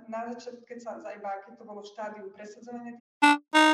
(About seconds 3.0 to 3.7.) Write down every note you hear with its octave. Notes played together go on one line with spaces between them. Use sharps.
D4
D#4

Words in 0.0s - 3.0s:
na začiatku, keď sa zajba, keď to bolo v štádiu presadzovania